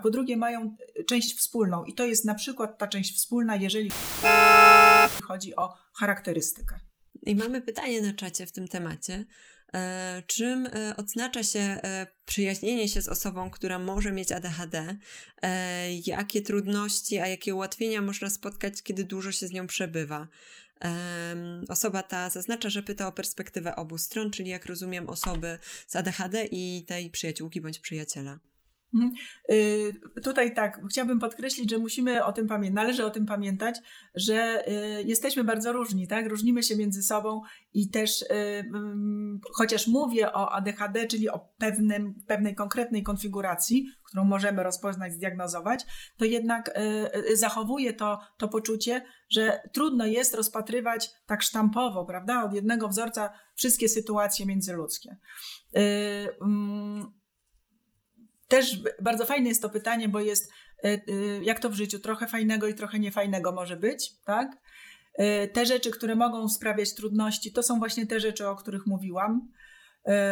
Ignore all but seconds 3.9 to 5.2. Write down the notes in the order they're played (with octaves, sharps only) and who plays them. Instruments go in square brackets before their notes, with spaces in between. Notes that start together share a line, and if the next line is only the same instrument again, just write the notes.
[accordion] G#3 A4 F5 G#5 E6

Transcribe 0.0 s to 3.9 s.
po drugie mają część wspólną i to jest na przykład ta część wspólna, jeżeli